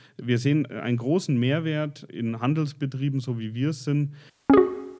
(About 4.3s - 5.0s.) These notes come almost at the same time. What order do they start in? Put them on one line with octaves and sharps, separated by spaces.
C#4 G#4 F#4